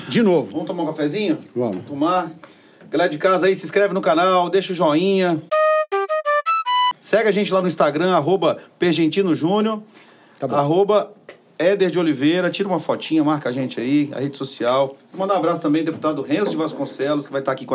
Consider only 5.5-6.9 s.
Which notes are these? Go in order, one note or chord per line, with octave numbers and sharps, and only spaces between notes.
D#5
G4
D#5
D5
E6
B5